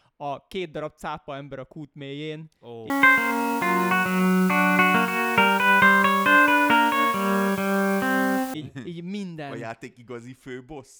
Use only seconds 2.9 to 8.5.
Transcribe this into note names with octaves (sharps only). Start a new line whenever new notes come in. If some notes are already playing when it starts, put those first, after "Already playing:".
Already playing: C#4
C5
A#3
F#3 F4
F#4
F#3
D4 F#4
F#4
A#3
F#4
G3 A#4
B4
G3 C5
C#5
D4 C5
B4
A#3 A#4
C#5
G3
G3
C4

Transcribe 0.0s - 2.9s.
a két darab cápa ember a kút mélyén, oh.